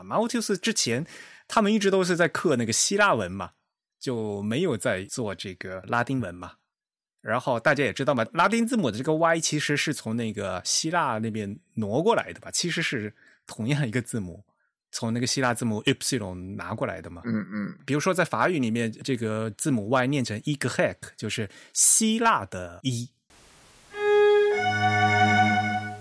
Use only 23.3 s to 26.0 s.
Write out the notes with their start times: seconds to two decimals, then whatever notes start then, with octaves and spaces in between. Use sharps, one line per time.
23.94 G#4
24.56 G#2 F#5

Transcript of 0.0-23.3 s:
马奥提乌斯之前，他们一直都是在刻那个希腊文嘛，就没有在做这个拉丁文嘛。然后大家也知道嘛，拉丁字母的这个 Y 其实是从那个希腊那边挪过来的吧？其实是同样一个字母，从那个希腊字母 Epsilon 拿过来的嘛。嗯嗯。比如说在法语里面，这个字母 Y 念成 e g h e k 就是希腊的 e，